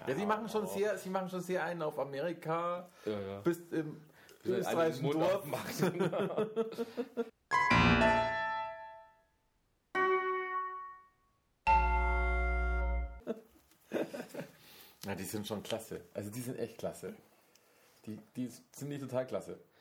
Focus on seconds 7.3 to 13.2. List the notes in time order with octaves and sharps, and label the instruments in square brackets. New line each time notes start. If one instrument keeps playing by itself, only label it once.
[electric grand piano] B5 C6 G#6
A#1 E2 D7
E5 A5
[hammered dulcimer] F#4
[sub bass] A#1 [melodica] F#3 F5 [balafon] A5